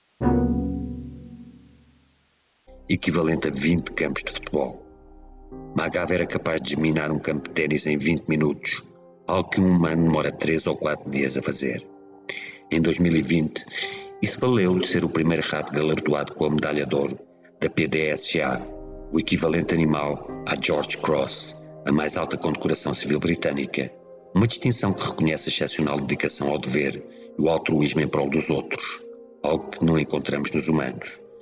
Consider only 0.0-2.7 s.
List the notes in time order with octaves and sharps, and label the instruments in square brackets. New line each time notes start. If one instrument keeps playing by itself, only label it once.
[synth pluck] D2 A#2 C#3 F#3 A#3 B3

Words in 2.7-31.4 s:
equivalente a 20 campos de futebol. Magava era capaz de desminar um campo de ténis em 20 minutos, algo que um humano demora 3 ou 4 dias a fazer. Em 2020, isso valeu-lhe ser o primeiro rato galardoado com a medalha de ouro da PDSA, o equivalente animal à George Cross, a mais alta condecoração civil britânica, uma distinção que reconhece a excepcional dedicação ao dever e o altruísmo em prol dos outros, algo que não encontramos nos humanos,